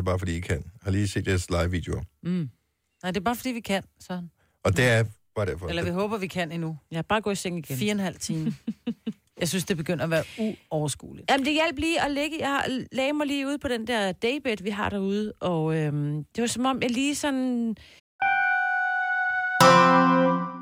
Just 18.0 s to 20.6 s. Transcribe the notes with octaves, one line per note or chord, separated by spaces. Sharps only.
F#5 G5
F3 C4 B5 D6